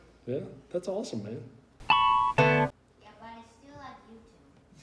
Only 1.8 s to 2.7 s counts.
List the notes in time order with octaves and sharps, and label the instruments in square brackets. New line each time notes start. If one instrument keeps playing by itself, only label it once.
[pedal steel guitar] A5 B5 C#6
[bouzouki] D3 A3 B3 [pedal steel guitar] A5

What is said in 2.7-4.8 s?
Yeah, but I still like YouTube.